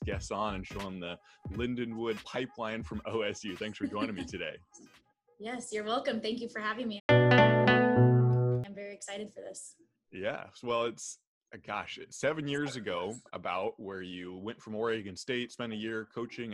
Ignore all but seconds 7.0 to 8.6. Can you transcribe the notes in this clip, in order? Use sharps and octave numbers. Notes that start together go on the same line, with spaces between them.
B2 D4
B3
A3 D4
A3 B3
B2